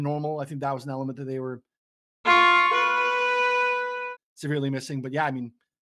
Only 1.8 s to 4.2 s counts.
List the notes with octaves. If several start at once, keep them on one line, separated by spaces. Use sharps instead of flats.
F4 C#6
B4